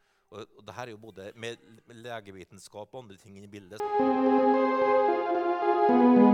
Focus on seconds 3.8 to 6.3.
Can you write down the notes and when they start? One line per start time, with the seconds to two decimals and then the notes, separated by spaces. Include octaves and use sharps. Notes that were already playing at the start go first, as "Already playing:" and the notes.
Already playing: G#4
3.99 C4
4.26 G#4
4.54 C5
4.81 G#4
5.08 F4
5.35 F4
5.62 G#4
5.89 B3
6.16 G#3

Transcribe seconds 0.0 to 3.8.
Og, og det her er jo både med legevitenskap og andre ting i bildet.